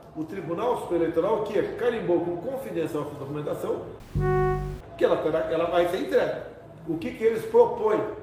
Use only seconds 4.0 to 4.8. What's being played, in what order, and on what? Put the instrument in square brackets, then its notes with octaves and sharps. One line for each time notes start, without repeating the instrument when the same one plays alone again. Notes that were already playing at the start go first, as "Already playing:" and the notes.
[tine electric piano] G1 [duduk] F#4